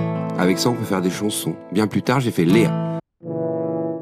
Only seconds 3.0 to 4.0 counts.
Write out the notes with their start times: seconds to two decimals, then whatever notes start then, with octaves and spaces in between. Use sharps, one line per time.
3.24 A#2 C#3 E3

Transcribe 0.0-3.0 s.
Avec ça, on peut faire des chansons. Bien plus tard, j'ai fait Léa.